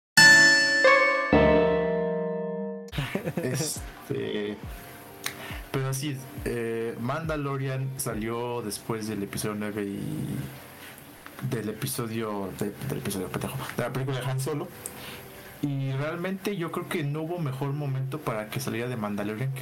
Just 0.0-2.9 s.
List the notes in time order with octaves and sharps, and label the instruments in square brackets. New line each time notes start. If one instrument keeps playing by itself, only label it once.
[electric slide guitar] C#4 D4 E4 [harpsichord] A5 [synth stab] F#6
[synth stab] C5 C#5 [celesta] D6 C#7
[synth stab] D2 [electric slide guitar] F3 G3 E5 [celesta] A#4 D#5 A#5